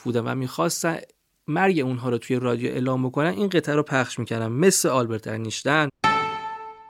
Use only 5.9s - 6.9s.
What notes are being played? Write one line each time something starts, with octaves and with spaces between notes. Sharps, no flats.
A4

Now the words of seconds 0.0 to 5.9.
بودن و می‌خواستن مرگ اونها رو توی رادیو اعلام بکنن این قطعه رو پخش می‌کردن. مثل آلبرت انیشتن